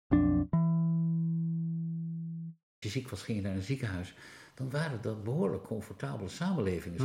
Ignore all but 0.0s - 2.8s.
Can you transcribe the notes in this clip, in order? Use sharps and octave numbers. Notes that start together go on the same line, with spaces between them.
B1 F2 D4
E3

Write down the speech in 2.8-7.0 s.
je ziek was ging je naar een ziekenhuis, dan waren dat behoorlijk comfortabele samenlevingen,